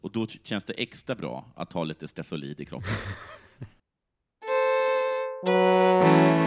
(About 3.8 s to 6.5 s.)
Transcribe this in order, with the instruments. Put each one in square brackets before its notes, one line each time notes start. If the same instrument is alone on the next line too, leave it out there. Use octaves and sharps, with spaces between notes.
[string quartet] A4 C5
[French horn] F#3 [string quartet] B4
[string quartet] E3 A3 C#4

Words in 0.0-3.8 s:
Och då känns det extra bra att ha lite Stesolid i kroppen.